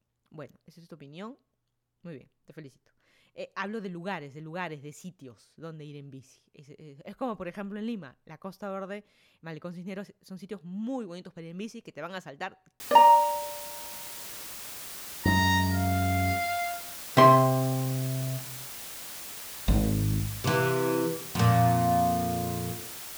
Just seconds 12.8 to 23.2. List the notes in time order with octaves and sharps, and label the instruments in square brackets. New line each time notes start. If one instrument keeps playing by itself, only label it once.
[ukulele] D5 A#5
[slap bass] F#2 G#3 [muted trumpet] A#5
[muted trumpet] F5
[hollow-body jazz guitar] C3 C6
[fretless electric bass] G#1
[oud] C3 E3
F2 A#2